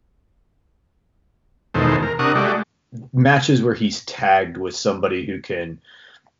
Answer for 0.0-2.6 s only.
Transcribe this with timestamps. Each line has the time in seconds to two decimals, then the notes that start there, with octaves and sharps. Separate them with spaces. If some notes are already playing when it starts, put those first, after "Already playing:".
1.74 E2 B2 D#3 G#3 A4 C5
2.03 A#4
2.19 C3 D4 A#4 F#5 C#6 D#6
2.35 G#3 A3 F#4 G4 D5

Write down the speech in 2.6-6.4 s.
matches where he's tagged with somebody who can